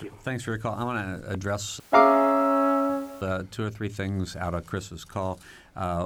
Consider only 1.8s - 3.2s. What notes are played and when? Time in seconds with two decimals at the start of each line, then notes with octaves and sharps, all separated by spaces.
1.93 C#4 G#4 E5 F5 A#5 D6 E6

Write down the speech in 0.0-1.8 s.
Thank you. Thanks for your call. I want to address